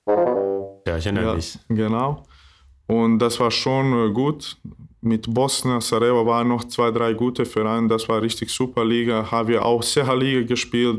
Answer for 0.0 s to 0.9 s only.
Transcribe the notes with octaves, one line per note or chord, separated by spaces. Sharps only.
G#2
F3
B2
G2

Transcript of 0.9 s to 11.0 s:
ja, ich erinnere ja, mich. Genau. Und das war schon äh, gut. Mit Bosnia Sarajevo waren noch zwei, drei gute Vereine. Das war richtig super Liga. Haben wir auch Seha Liga gespielt.